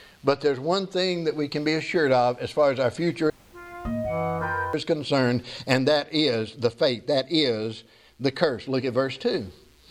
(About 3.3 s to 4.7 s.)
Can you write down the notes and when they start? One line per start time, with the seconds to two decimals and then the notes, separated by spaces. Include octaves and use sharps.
3.52 F4
3.85 A2 A#3 D#5
4.04 F#2 E3 F#5
4.41 F4 A#4 B4 G5 G6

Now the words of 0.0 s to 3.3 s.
But there's one thing that we can be assured of as far as our future